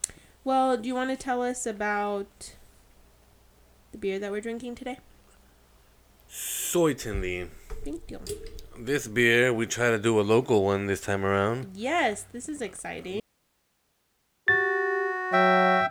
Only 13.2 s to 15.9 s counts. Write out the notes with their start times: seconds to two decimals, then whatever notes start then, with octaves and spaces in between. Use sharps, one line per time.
14.48 F#4 G4 A6
15.33 F#3 E5 G5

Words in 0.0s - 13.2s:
Well, do you want to tell us about the beer that we're drinking today? Certainly. Thank you. This beer, we try to do a local one this time around. Yes, this is exciting.